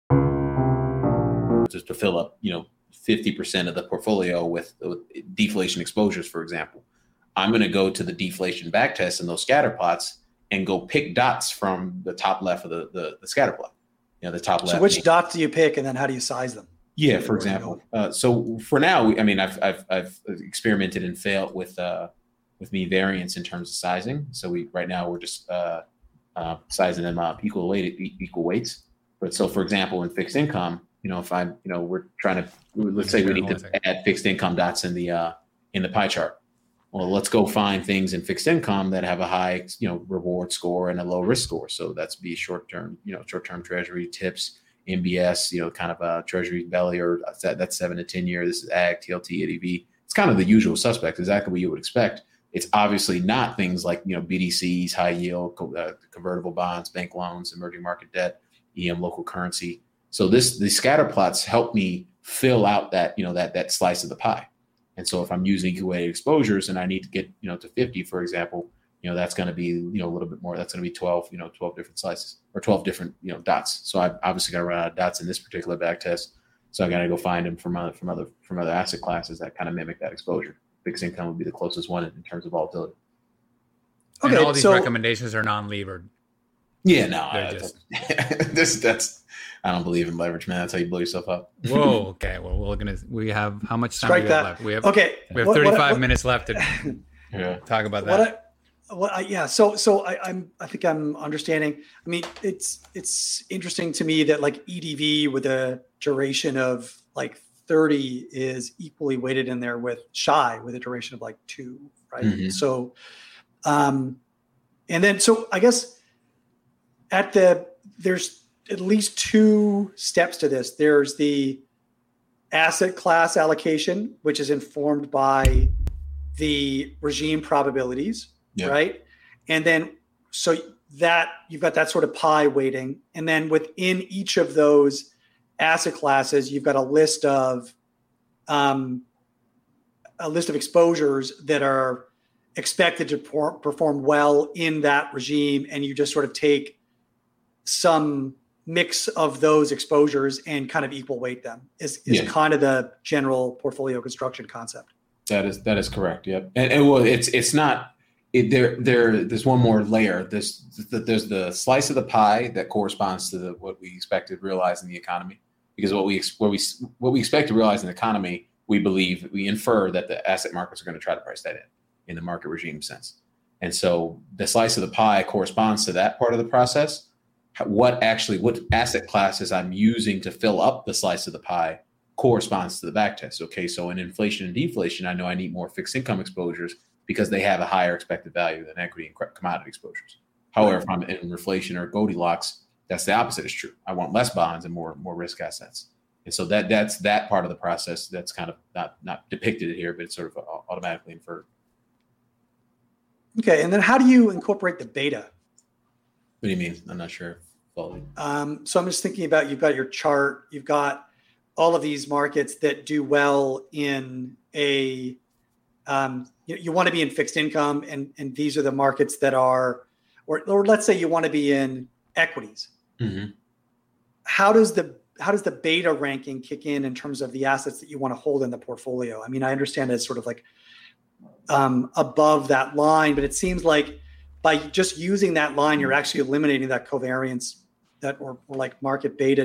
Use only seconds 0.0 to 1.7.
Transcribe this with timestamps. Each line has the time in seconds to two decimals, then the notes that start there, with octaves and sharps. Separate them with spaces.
0.10 C#2
0.56 C3
1.03 A#1
1.50 A#2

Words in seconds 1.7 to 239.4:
just to fill up you know 50% of the portfolio with, with deflation exposures, for example, I'm going to go to the deflation backtest in those scatter plots and go pick dots from the top left of the, the, the scatter plot. You know, the top left. So which dots do you pick and then how do you size them? Yeah, for example. Uh, so for now, I mean, I've, I've, I've experimented and failed with, uh, with mean variance in terms of sizing. So we, right now we're just, uh, uh, sizing them up equal weight, equal weights. But so for example, in fixed income, you know, if I'm, you know, we're trying to, let's say we need to add fixed income dots in the, uh, in the pie chart. Well, let's go find things in fixed income that have a high, you know, reward score and a low risk score. So that's be short term, you know, short term treasury tips, MBS, you know, kind of a treasury belly or that, that's seven to 10 year. This is ag, TLT, EDV. It's kind of the usual suspect, exactly what you would expect. It's obviously not things like, you know, BDCs, high yield, uh, convertible bonds, bank loans, emerging market debt, EM local currency. So this, the scatter plots help me fill out that, you know, that, that slice of the pie. And so if I'm using equal weighted exposures and I need to get, you know, to 50, for example, you know, that's going to be, you know, a little bit more. That's going to be 12, you know, 12 different slices or 12 different, you know, dots. So I obviously got to run out of dots in this particular back test. So I got to go find them from other, from other, from other asset classes that kind of mimic that exposure. Fixed income would be the closest one in terms of volatility. Okay. And all these so, recommendations are non-levered. Yeah, no, uh, just... this that's I don't believe in leverage, man. That's how you blow yourself up. Whoa. Okay. Well, we're gonna. We have how much time Strike we have left? We have. Okay. We have 35 what, minutes left to yeah. talk about that. What I, yeah. So so I, I'm I think I'm understanding. I mean, it's it's interesting to me that like EDV with a duration of like 30 is equally weighted in there with shy with a duration of like two, right? Mm-hmm. So, um, and then so I guess at the there's at least two steps to this. There's the asset class allocation, which is informed by the regime probabilities, yeah. right? And then so that you've got that sort of pie weighting. And then within each of those asset classes, you've got a list of um, a list of exposures that are expected to perform well in that regime, and you just sort of take some mix of those exposures and kind of equal weight them is, is yeah. kind of the general portfolio construction concept. That is that is correct. Yep. And, and well, it's it's not it, there there there's one more layer. There's there's the slice of the pie that corresponds to the, what we expect to realize in the economy. Because what we what we what we expect to realize in the economy, we believe we infer that the asset markets are going to try to price that in in the market regime sense. And so the slice of the pie corresponds to that part of the process what actually what asset classes I'm using to fill up the slice of the pie corresponds to the back test. Okay, so in inflation and deflation, I know I need more fixed income exposures because they have a higher expected value than equity and commodity exposures. However, if I'm in inflation or Goldilocks, that's the opposite is true. I want less bonds and more more risk assets. And so that that's that part of the process that's kind of not not depicted here, but it's sort of uh, automatically inferred. Okay, and then how do you incorporate the beta? What do you mean? I'm not sure. Um, so I'm just thinking about you've got your chart, you've got all of these markets that do well in a um, you, you want to be in fixed income, and and these are the markets that are, or or let's say you want to be in equities. Mm-hmm. How does the how does the beta ranking kick in in terms of the assets that you want to hold in the portfolio? I mean, I understand it's sort of like um, above that line, but it seems like by just using that line, you're actually eliminating that covariance that or, or like market beta